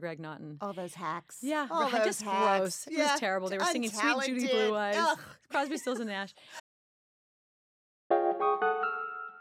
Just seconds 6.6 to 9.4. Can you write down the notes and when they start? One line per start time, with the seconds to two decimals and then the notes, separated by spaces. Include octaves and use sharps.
8.11 F4 G#4 C#5 D#5 F5 G5
8.40 G#4 G5 C#6 D#6
8.62 A4 F#5 D#6 F#6
8.83 E6 F6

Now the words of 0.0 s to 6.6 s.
Greg Naughton. All those hacks. Yeah, All right, those just hacks. gross. It Yeah, was terrible. They were singing "Suite Judy. Blue Eyes," Ugh. Crosby, Stills and Nash.